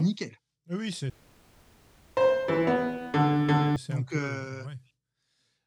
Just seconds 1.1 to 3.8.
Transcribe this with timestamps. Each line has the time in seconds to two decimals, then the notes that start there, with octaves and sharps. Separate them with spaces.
2.17 C5
2.48 E3
2.67 B3
3.14 D3
3.49 D3